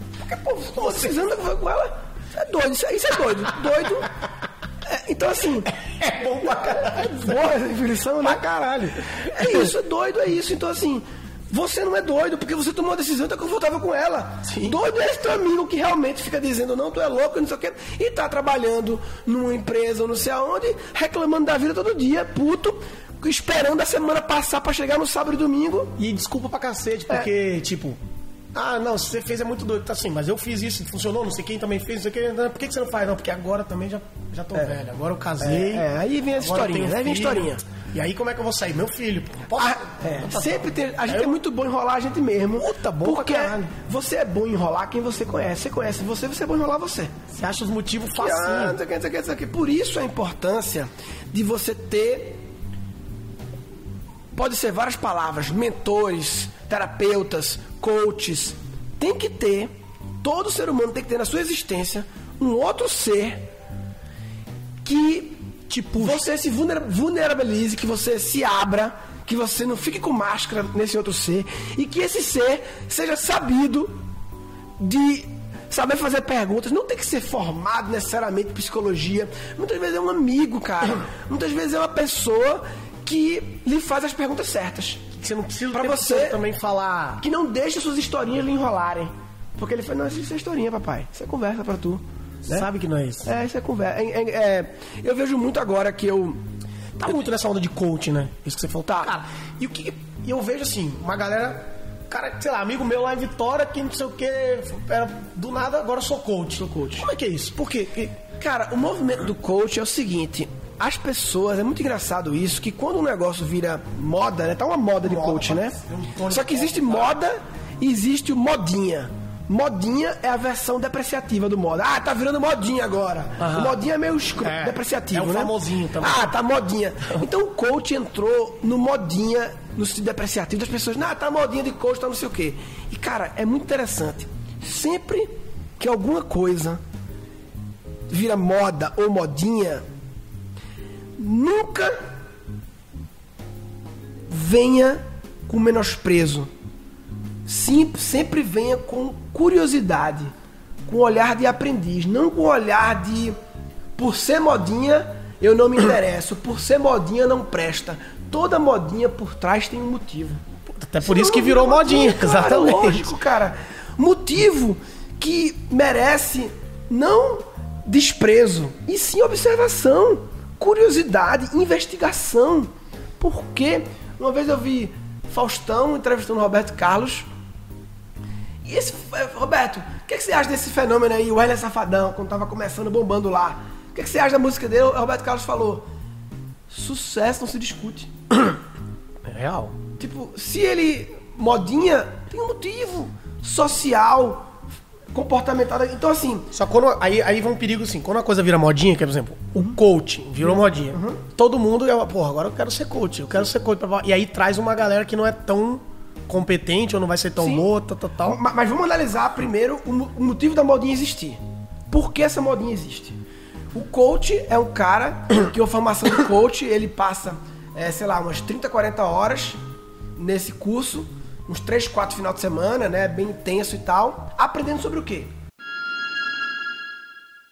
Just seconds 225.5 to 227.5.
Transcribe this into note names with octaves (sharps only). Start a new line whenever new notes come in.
F6 G#6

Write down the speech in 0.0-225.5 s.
Porque, pô, você não tá com ela. Você é doido, isso, é- isso é doido. Doido. É, então assim. É bom pra caralho. Boa definição, né? caralho. É isso, é doido, é isso. Então, assim, você não é doido porque você tomou uma decisão e tá confortável com ela. Sim. Doido é esse teu amigo que realmente fica dizendo, não, tu é louco, não sei o quê, e tá trabalhando numa empresa ou não sei aonde, reclamando da vida todo dia, puto, esperando a semana passar pra chegar no sábado e domingo. E desculpa pra cacete, É. porque, tipo, ah, não, se você fez é muito doido, tá assim, mas eu fiz isso, funcionou, não sei quem também fez, não sei quem, por que, que você não faz? Não, porque agora também já, já tô velho, agora eu casei. É, aí vem as historinhas, aí vem a historinha. E aí como é que eu vou sair? Meu filho, pô. Ah, é, tá- sempre tem, a gente Eu- é muito bom enrolar a gente mesmo. Puta, bom porque você é bom enrolar quem você conhece. Você conhece você, você é bom enrolar você. Você acha os motivos facinho. não sei o que, não sei o que, não sei o que. Por isso a importância de você ter. Pode ser várias palavras, mentores, terapeutas, coaches. Tem que ter, todo ser humano tem que ter na sua existência um outro ser que tipo você se vulnera- vulnerabilize, que você se abra, que você não fique com máscara nesse outro ser e que esse ser seja sabido de saber fazer perguntas. Não tem que ser formado necessariamente em psicologia. Muitas vezes é um amigo, cara. Muitas vezes é uma pessoa que lhe faz as perguntas certas. Você não precisa Pra você também falar. Que não deixa suas historinhas lhe enrolarem. Porque ele fala, não, isso é historinha, papai. Isso é conversa pra tu. né? Sabe que não é isso. É, isso é conversa. É, é- é- eu vejo muito agora que eu... Tá muito nessa onda de coach, né? Isso que você falou. Tá. Cara, e o que. E eu vejo assim, uma galera. Cara, sei lá, amigo meu lá em Vitória, que não sei o que. Era, do nada, agora eu sou coach. Sou coach. Como é que é isso? Por quê? Porque- Cara, o movimento do coach é o seguinte. As pessoas, é muito engraçado isso, que quando um negócio vira moda, né? Tá uma moda de Moda, coach, né? um Só que existe moda e existe o modinha. Modinha é a versão depreciativa do moda. Ah, tá virando modinha agora. Aham. O modinha é meio escro... É, depreciativo, é o né? famosinho também. Ah, tá modinha. Então o coach entrou no modinha, no sentido depreciativo das pessoas. Ah, tá modinha de coach, tá não sei o quê. E, cara, é muito interessante. Sempre que alguma coisa vira moda ou modinha, nunca venha com menosprezo. Sim, sempre venha com curiosidade, com olhar de aprendiz, não com olhar de por ser modinha eu não me interesso, por ser modinha não presta. Toda modinha por trás tem um motivo. Até por isso que virou modinha, Claro, exatamente. Lógico, cara. Motivo que merece não desprezo, e sim observação, curiosidade, investigação. Porque uma vez eu vi Faustão entrevistando Roberto Carlos. E esse, eh, Roberto, o que, que você acha desse fenômeno aí, o Wesley Safadão, quando tava começando bombando lá? O que, que você acha da música dele? O Roberto Carlos falou: sucesso não se discute. É real. Tipo, se ele modinha, tem um motivo social, comportamental. Então, assim, Só quando. Aí, aí vai um perigo assim, quando a coisa vira modinha, que é, por exemplo, o coaching virou modinha. Todo mundo, é, porra, agora eu quero ser coach, eu quero ser coach. E aí traz uma galera que não é tão competente ou não vai ser tão Sim. boa, tal, tal, tal. ma- mas vamos analisar primeiro o, o motivo da modinha existir. Por que essa modinha existe? O coach é um cara que a formação do coach, ele passa, é, sei lá, umas 30, 40 horas nesse curso, uns 3, 4 final de semana, né, bem intenso e tal, aprendendo sobre o quê?